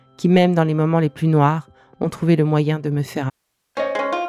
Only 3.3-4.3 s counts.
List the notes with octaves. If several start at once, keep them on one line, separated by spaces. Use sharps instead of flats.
C#4 C5 C#5 D#5
G#3 C#4
F4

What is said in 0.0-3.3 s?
qui, même dans les moments les plus noirs, ont trouvé le moyen de me faire